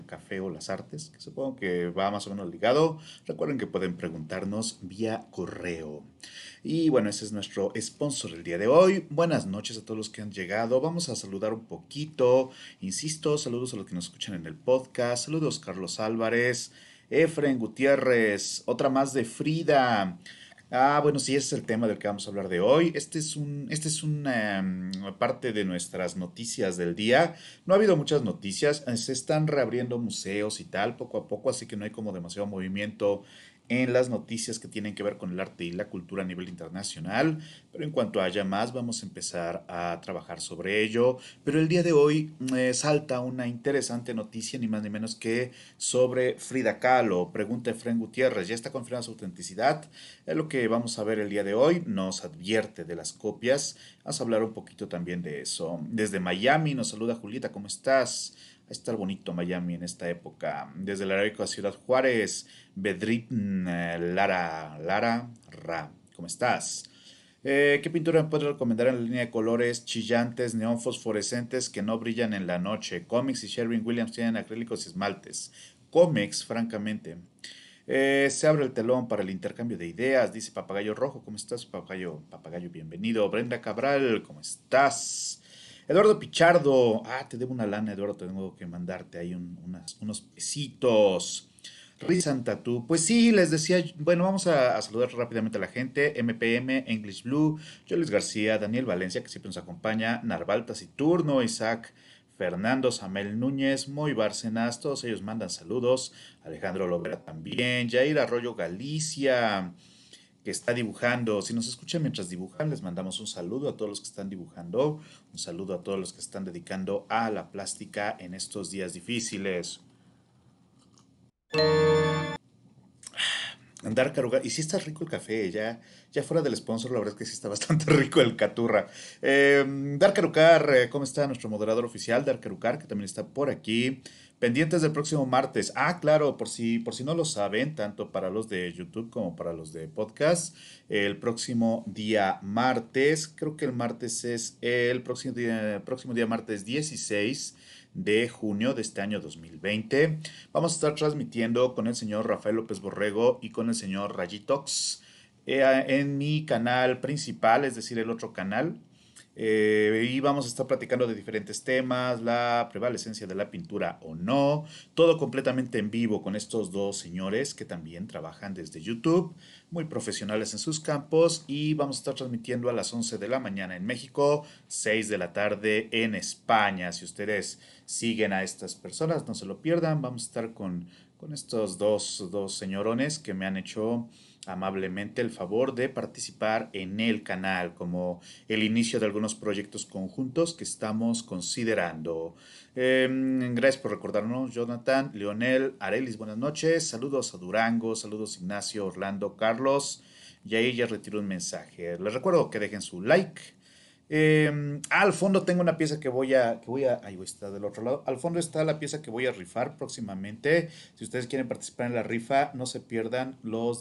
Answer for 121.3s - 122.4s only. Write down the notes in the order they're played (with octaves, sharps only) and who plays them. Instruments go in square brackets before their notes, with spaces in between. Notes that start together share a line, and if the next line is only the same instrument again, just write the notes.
[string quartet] F2 D4 A6 [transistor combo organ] D#3 C#6 [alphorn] A#4 [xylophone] D#5 E7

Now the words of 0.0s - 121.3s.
café o las artes, que supongo que va más o menos ligado, recuerden que pueden preguntarnos vía correo. Y bueno, ese es nuestro sponsor el día de hoy. Buenas noches a todos los que han llegado. Vamos a saludar un poquito. Insisto, saludos a los que nos escuchan en el podcast. Saludos Carlos Álvarez, Efren Gutiérrez, otra más de Frida. Ah, bueno, sí, ese es el tema del que vamos a hablar de hoy. Este es un, este es una mm, parte de nuestras noticias del día. No ha habido muchas noticias, eh, se están reabriendo museos y tal, poco a poco, así que no hay como demasiado movimiento en las noticias que tienen que ver con el arte y la cultura a nivel internacional, pero en cuanto haya más vamos a empezar a trabajar sobre ello. Pero el día de hoy eh, salta una interesante noticia, ni más ni menos que sobre Frida Kahlo. Pregunta Efren Gutiérrez, ¿ya está confirmada su autenticidad? Es lo que vamos a ver el día de hoy, nos advierte de las copias. Vamos a hablar un poquito también de eso. Desde Miami nos saluda Julieta, ¿cómo estás? A estar bonito Miami en esta época. Desde la heroica Ciudad Juárez, Bedrit eh, Lara, Lara Ra, ¿cómo estás? Eh, ¿Qué pintura me puedes recomendar en la línea de colores chillantes, neón fosforescentes que no brillan en la noche? Comics y Sherwin Williams tienen acrílicos y esmaltes. Comics, francamente. Eh, se abre el telón para el intercambio de ideas, dice Papagayo Rojo. ¿Cómo estás, Papagayo? Papagayo, bienvenido. Brenda Cabral, ¿cómo estás? Eduardo Pichardo, ah, te debo una lana, Eduardo, tengo que mandarte ahí unos pesitos. Santa tú, pues sí, les decía, bueno, vamos a, saludar rápidamente a la gente, MPM, English Blue, Jolis García, Daniel Valencia, que siempre nos acompaña, Narval Taciturno, Isaac, Fernando Samel Núñez, Moy Bárcenas, todos ellos mandan saludos, Alejandro Lovera también, Jair Arroyo Galicia, que está dibujando. Si nos escuchan mientras dibujan, les mandamos un saludo a todos los que están dibujando, un saludo a todos los que están dedicando a la plástica en estos días difíciles.